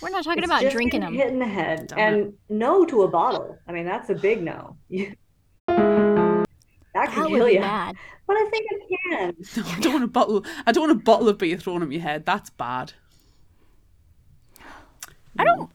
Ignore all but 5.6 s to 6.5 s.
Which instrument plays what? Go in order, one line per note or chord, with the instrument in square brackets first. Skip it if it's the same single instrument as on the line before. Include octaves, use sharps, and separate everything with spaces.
[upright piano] F4
G#3 E4
G#3
F3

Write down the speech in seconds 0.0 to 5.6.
We're not talking about just drinking getting them. hit in the head, Damn and no to a bottle. I mean, that's a big no. You-